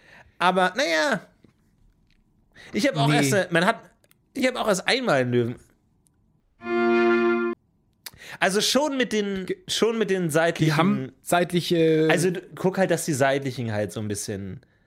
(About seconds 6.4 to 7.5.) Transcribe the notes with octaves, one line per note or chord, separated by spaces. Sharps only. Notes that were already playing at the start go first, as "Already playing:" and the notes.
A#3 F4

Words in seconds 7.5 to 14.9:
Also schon mit den, schon mit den seitlichen. Die haben seitliche. also guck halt, dass die seitlichen halt so ein bisschen,